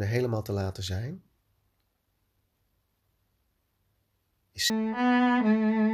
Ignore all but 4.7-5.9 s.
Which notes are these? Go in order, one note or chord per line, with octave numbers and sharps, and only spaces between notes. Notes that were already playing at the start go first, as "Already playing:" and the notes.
Already playing: A3
B3
A3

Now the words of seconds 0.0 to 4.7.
er helemaal te laten zijn, is